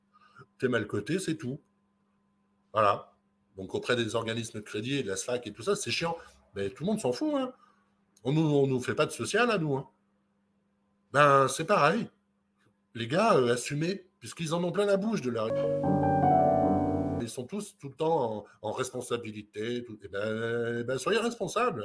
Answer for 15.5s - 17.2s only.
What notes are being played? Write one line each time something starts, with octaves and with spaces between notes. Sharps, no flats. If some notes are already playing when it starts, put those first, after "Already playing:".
Already playing: G1 C#5
C#5
F#2 D3 G3 G5
G5
G1 F#5
E5
D5
E5
F#2 D3 G3